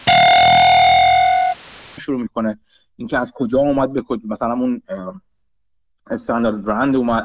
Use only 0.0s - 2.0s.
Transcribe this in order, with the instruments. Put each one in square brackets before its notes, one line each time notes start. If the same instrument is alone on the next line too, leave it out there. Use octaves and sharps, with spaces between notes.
[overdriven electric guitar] F5 F#5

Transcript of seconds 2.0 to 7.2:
شروع می‌کنه. اینکه از کجا اومد به کجا مثلا اون استاندارد برند اومد.